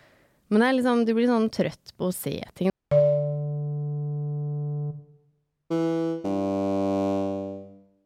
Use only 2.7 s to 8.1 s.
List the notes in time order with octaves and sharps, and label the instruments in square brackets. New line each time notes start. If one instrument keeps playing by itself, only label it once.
[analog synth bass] D3 [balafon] D5
[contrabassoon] E3
G2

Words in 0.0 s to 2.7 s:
Men det er liksom, du blir sånn trøtt på å se ting.